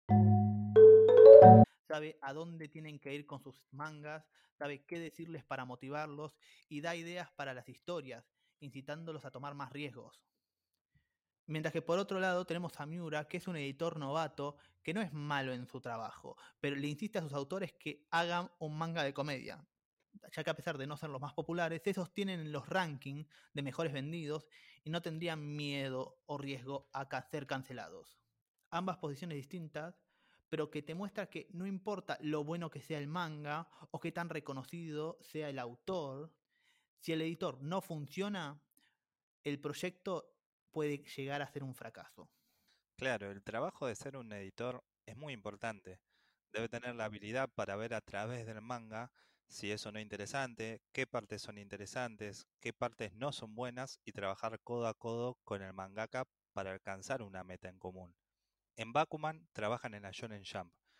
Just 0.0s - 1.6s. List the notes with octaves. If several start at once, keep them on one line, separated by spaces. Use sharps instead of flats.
G#2 G#3
A4
B4
A4
C#5
D5
A2 F#3 A3 F#5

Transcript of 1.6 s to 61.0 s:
sabe a dónde tienen que ir con sus mangas, sabe qué decirles para motivarlos y da ideas para las historias, incitándolos a tomar más riesgos. Mientras que por otro lado tenemos a Miura, que es un editor novato que no es malo en su trabajo, pero le insiste a sus autores que hagan un manga de comedia ya que a pesar de no ser los más populares, esos tienen los rankings de mejores vendidos y no tendrían miedo o riesgo a ser cancelados. Ambas posiciones distintas, pero que te muestra que no importa lo bueno que sea el manga o que tan reconocido sea el autor, si el editor no funciona, el proyecto puede llegar a ser un fracaso. Claro, el trabajo de ser un editor es muy importante. Debe tener la habilidad para ver a través del manga si eso no es interesante, qué partes son interesantes, qué partes no son buenas y trabajar codo a codo con el mangaka para alcanzar una meta en común. En Bakuman trabajan en la Shonen Jump,